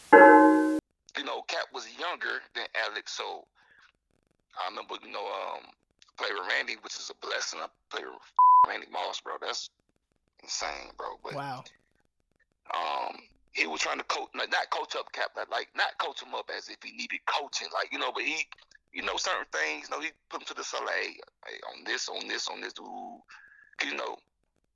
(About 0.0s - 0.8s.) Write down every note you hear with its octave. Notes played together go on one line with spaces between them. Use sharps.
D#4 F#4 A#4 C#5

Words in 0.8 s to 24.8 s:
you know, Cap was younger than Alex, so I remember, you know, um, play with Randy, which is a blessing. I play with Randy Moss, bro. That's insane, bro. But wow. Um, he was trying to coach, not coach up Cap, like not coach him up as if he needed coaching, like you know. But he, you know, certain things, you know, he put him to the hey, on this, on this, on this. Ooh, you know,